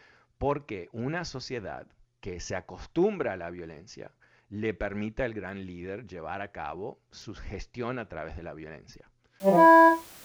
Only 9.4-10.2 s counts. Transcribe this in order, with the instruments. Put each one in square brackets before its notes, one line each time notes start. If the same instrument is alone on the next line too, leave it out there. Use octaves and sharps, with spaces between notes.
[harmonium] G3
F3
E4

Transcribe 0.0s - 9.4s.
porque una sociedad que se acostumbra a la violencia le permite al gran líder llevar a cabo su gestión a través de la violencia.